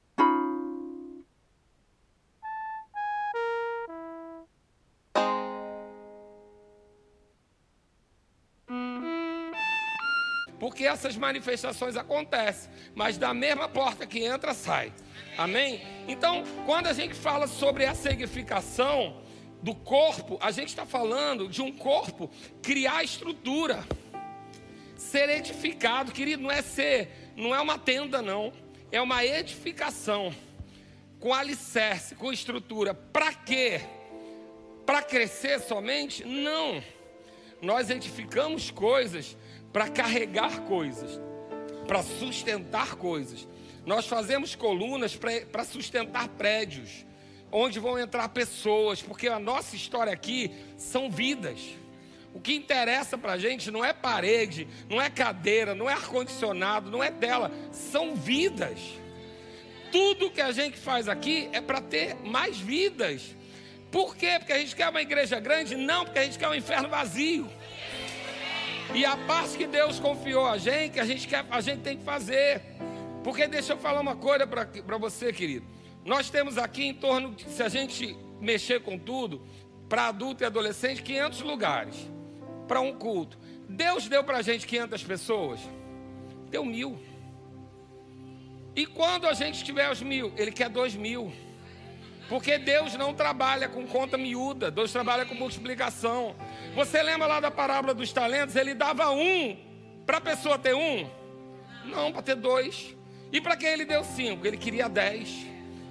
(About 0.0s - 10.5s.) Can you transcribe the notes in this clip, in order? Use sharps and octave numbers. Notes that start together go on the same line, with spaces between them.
C#4 D#4 F4 B5
A5
G#5
A#4
E4
G#3 C4 D#4 C5 D#5
B3
E4
A5
F6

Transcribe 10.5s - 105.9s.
Porque essas manifestações acontecem, mas da mesma porta que entra, sai. Amém? Então, quando a gente fala sobre essa edificação do corpo, a gente está falando de um corpo criar estrutura, ser edificado, querido, não é ser, não é uma tenda, não, é uma edificação com alicerce, com estrutura. Para quê? Para crescer somente? Não. Nós edificamos coisas para carregar coisas, para sustentar coisas. Nós fazemos colunas para sustentar prédios, onde vão entrar pessoas, porque a nossa história aqui são vidas. O que interessa para a gente não é parede, não é cadeira, não é ar-condicionado, não é tela, são vidas. Tudo que a gente faz aqui é para ter mais vidas. Por quê? Porque a gente quer uma igreja grande? Não, porque a gente quer um inferno vazio. E a parte que Deus confiou a gente, a gente, quer, a gente tem que fazer. Porque deixa eu falar uma coisa para você, querido. Nós temos aqui em torno, de, se a gente mexer com tudo, para adulto e adolescente, 500 lugares para um culto. Deus deu para a gente 500 pessoas? Deu mil. E quando a gente tiver os mil, Ele quer dois mil. Porque Deus não trabalha com conta miúda, Deus trabalha com multiplicação. Você lembra lá da parábola dos talentos? Ele dava um para a pessoa ter um? Não, para ter dois. E para quem ele deu cinco? Ele queria dez.